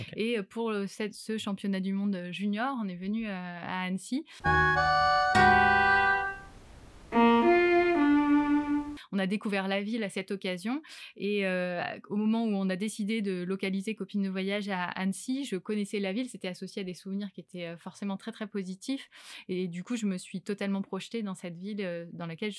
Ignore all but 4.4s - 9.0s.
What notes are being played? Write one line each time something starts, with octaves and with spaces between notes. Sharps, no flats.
D1 D#2 F#4 G#5
D5 F#5
D2 G#2 F#4 G4 B4
A#3
F4
D4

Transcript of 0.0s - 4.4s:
Et pour cette- ce championnat du monde junior, on est venu à, à Annecy.